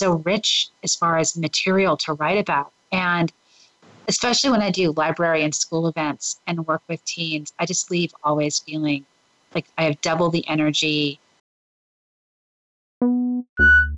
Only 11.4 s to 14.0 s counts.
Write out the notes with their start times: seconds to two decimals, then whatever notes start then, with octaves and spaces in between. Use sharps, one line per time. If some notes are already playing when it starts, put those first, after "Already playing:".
13.02 B3
13.59 D2 F#6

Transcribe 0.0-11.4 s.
so rich as far as material to write about and especially when I do library and school events and work with teens, I just leave always feeling like I have double the energy,